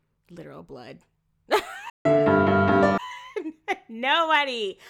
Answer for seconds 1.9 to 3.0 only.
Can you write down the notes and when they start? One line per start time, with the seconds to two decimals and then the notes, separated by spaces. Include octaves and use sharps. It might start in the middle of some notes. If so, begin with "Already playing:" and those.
2.05 D3 E5
2.26 G2
2.47 G2
2.68 G2
2.83 D5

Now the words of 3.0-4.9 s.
nobody.